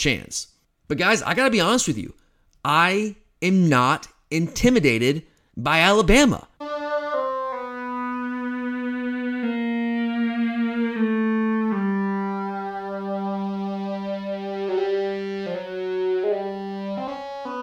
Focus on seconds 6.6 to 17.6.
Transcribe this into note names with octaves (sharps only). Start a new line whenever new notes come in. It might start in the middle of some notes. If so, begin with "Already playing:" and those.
Already playing: D4
C4
B3
A#3
A3
G3
F#3
G3
F3
F#3
G#3
G3
C4
C#4
B3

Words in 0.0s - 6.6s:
chance. But guys, I got to be honest with you. I am not intimidated by Alabama.